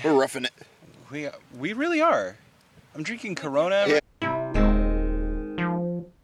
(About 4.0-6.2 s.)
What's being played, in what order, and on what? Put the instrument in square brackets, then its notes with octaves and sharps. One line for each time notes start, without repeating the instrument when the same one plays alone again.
[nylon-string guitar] C3 G3 [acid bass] E4
[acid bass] D#1 [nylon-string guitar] D#3 G#3 C4
[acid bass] F3